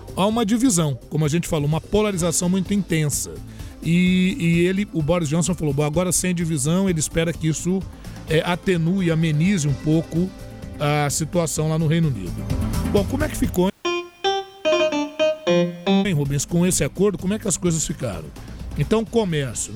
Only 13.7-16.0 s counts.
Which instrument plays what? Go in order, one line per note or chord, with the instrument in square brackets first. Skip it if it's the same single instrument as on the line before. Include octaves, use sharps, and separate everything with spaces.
[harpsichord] F4
G4
D#4
F4
D#4
D4
D#4
F3
G3